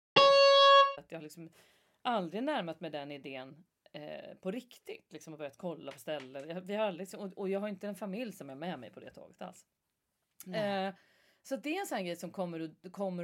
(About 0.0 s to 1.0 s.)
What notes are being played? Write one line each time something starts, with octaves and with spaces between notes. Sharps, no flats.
C#5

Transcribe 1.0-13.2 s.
att jag liksom aldrig närmat mig den idén eh, på riktigt. Liksom och börjat kolla på ställen. Jag, vi har liksom, och, och jag har inte en familj som är med mig på det tåget alls. Eh, så det är en sån grej som kommer och, kommer